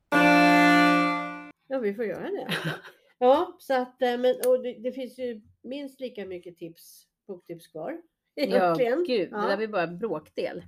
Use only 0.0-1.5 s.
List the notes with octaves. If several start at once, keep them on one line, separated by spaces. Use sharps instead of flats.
F3 D4